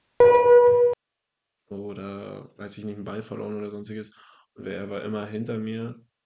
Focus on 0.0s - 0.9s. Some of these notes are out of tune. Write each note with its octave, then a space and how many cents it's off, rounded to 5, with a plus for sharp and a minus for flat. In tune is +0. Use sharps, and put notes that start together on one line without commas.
B4 -30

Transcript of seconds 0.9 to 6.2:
Oder, weiß ich nicht, 'n Ball verloren oder Sonstiges. Und er war immer hinter mir